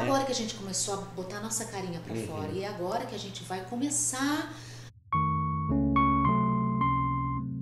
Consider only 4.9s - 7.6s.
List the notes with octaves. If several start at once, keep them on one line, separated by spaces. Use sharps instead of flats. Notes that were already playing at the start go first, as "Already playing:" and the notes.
F2 D#3 A3 C#6
C#2 C#3 A3 C#4
C#6
C3 F#3 A3 C6
C#2 C3 F3 A#3 C#4 C6
C3 F#3 A3 C4